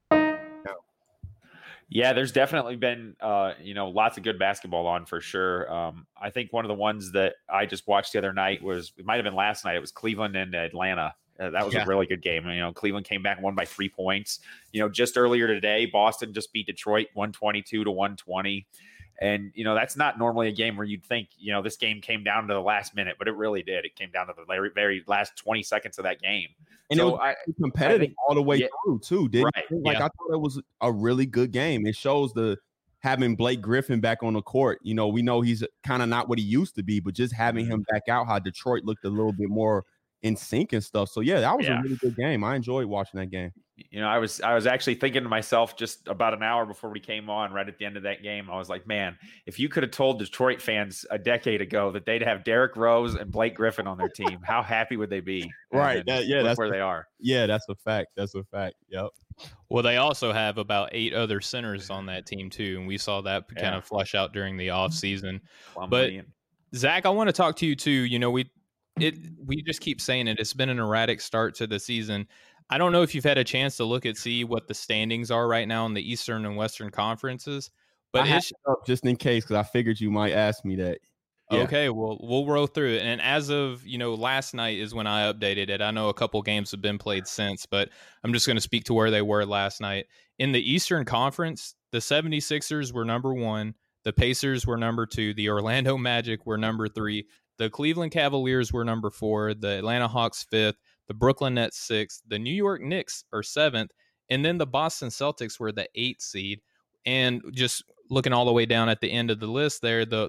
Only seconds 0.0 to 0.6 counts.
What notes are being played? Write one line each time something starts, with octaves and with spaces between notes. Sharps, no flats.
D#4